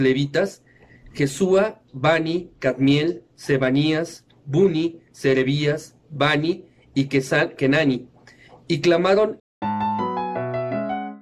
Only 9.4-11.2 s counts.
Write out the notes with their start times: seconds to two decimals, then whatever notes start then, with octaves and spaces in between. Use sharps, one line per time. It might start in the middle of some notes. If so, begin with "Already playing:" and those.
9.62 G#2 A5
9.80 A5
9.99 F#3 B3 B5
10.17 G#5
10.35 B2 E5
10.54 E5
10.71 G#3 C#4 E5
10.89 F#5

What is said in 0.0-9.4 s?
levitas, Jesúa, Bani, Cadmiel, Sebanías, Buni, Serebías, Bani, y Kenani, y clamaron